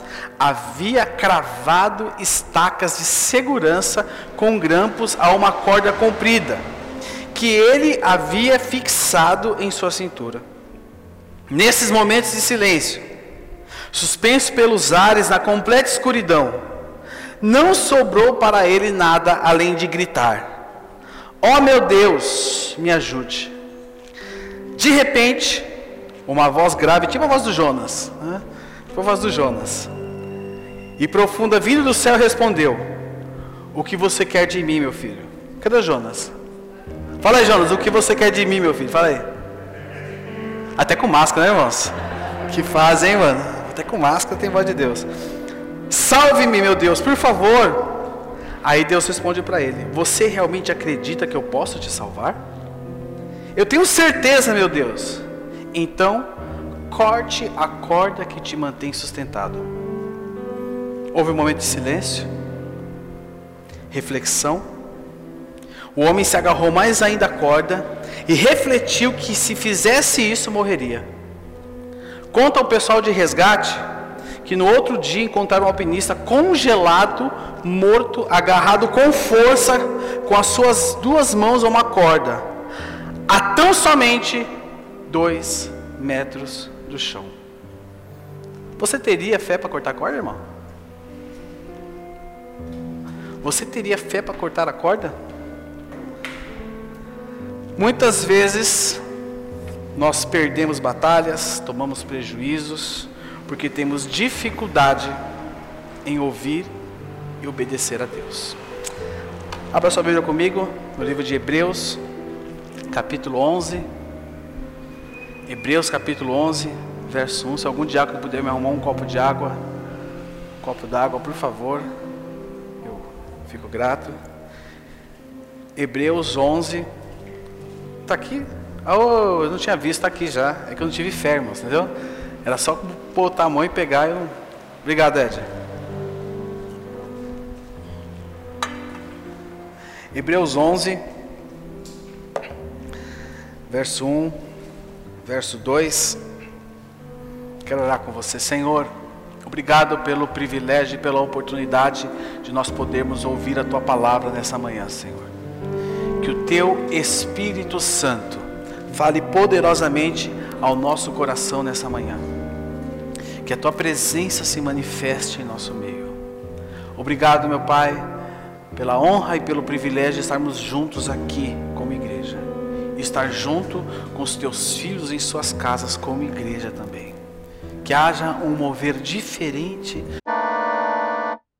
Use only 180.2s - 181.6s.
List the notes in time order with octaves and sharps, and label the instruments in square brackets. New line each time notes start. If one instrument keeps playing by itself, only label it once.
[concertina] A3 A#3 D4 D#4 B4 D5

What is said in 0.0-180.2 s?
havia cravado estacas de segurança com grampos a uma corda comprida, que ele havia fixado em sua cintura. Nesses momentos de silêncio, suspenso pelos ares na completa escuridão, não sobrou para ele nada além de gritar: Ó oh meu Deus, me ajude. De repente, uma voz grave, tipo a voz do Jonas, né? tipo a voz do Jonas, e profunda vindo do céu respondeu: O que você quer de mim, meu filho? Cadê Jonas? Fala aí, Jonas, o que você quer de mim, meu filho? Fala aí. Até com máscara, né, irmãos? Que fazem, mano? Até com máscara tem voz de Deus. Salve-me, meu Deus, por favor. Aí Deus responde para ele: Você realmente acredita que eu posso te salvar? Eu tenho certeza, meu Deus. Então, corte a corda que te mantém sustentado. Houve um momento de silêncio, reflexão. O homem se agarrou mais ainda à corda e refletiu que se fizesse isso morreria. Conta ao pessoal de resgate que no outro dia encontraram um alpinista congelado, morto, agarrado com força com as suas duas mãos a uma corda, a tão somente dois metros do chão. Você teria fé para cortar a corda, irmão? Você teria fé para cortar a corda? Muitas vezes nós perdemos batalhas, tomamos prejuízos, porque temos dificuldade em ouvir e obedecer a Deus. Abra sua Bíblia comigo no livro de Hebreus, capítulo 11. Hebreus, capítulo 11, verso 1. Se algum diácono puder me arrumar um copo de água, um copo d'água, por favor, eu fico grato. Hebreus 11, Está aqui. Oh, eu não tinha visto, está aqui já. É que eu não tive fé, entendeu? Era só botar a mão e pegar. Eu... Obrigado, Ed. Hebreus 11, verso 1, verso 2. Quero orar com você, Senhor. Obrigado pelo privilégio e pela oportunidade de nós podermos ouvir a tua palavra nessa manhã, Senhor que o teu Espírito Santo fale poderosamente ao nosso coração nessa manhã. Que a tua presença se manifeste em nosso meio. Obrigado, meu Pai, pela honra e pelo privilégio de estarmos juntos aqui como igreja. E estar junto com os teus filhos em suas casas como igreja também. Que haja um mover diferente